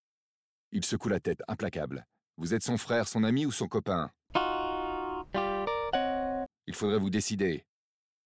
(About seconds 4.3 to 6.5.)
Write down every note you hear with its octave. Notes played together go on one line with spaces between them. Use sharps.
D#4 F4 F#4
G3 F4 G4
A#4 D5
C4 C#5 D#5 F#5